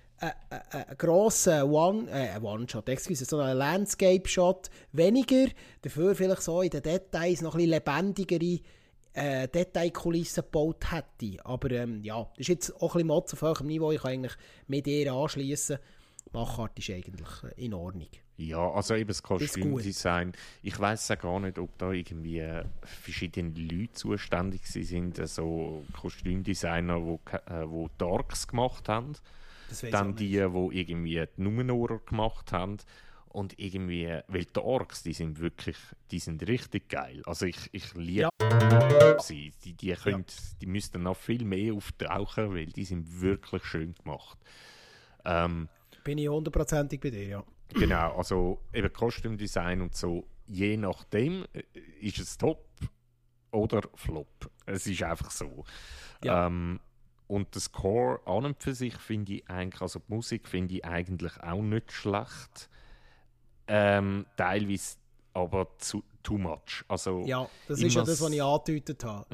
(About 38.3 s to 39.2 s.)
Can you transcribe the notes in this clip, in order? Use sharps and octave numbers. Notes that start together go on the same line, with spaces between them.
A2
A#2
A2
A#2
C3
D3
D#3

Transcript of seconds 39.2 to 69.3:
sie. Die, die, könnt, ja. die müssten noch viel mehr auftauchen, weil die sind wirklich schön gemacht. Ähm, Bin ich hundertprozentig bei dir, ja. Genau, also eben Kostümdesign und so, je nachdem äh, ist es top oder flop. Es ist einfach so. Ja. Ähm, und das Core an und für sich finde ich eigentlich, also die Musik finde ich eigentlich auch nicht schlecht. Ähm, teilweise aber zu, too much. Also, ja, das ist ja das, was ich angedeutet habe.